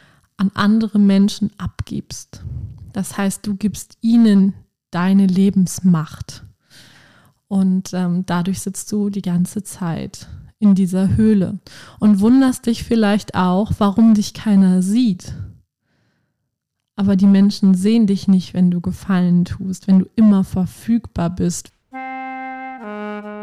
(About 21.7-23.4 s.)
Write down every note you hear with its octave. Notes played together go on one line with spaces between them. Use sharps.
C4
A#3
G#3
G#3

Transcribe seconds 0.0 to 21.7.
an andere Menschen abgibst. Das heißt, du gibst ihnen deine Lebensmacht. Und ähm, dadurch sitzt du die ganze Zeit in dieser Höhle und wunderst dich vielleicht auch, warum dich keiner sieht. Aber die Menschen sehen dich nicht, wenn du Gefallen tust, wenn du immer verfügbar bist,